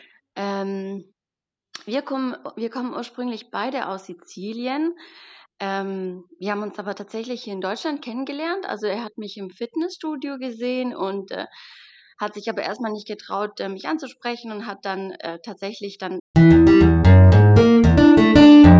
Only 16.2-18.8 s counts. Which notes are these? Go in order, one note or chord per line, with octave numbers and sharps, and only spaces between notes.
E3
E2
G3
E2
F#2
G#2
A#3
E2
D4
A3
D4
F2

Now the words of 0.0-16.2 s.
Ähm, wir kommen, wir kommen ursprünglich beide aus Sizilien. Ähm, wir haben uns aber tatsächlich hier in Deutschland kennengelernt. Also er hat mich im Fitnessstudio gesehen und äh, hat sich aber erstmal nicht getraut, äh, mich anzusprechen und hat dann äh, tatsächlich dann